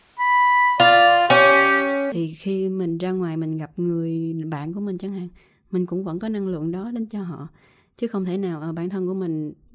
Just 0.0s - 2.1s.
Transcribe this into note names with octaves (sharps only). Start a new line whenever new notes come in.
B5
F4 D5
C#4 G4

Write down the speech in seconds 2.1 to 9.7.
thì khi mình ra ngoài mình gặp người bạn của mình chẳng hạn mình cũng vẫn có năng lượng đó đến cho họ. Chứ không thể nào ở bản thân của mình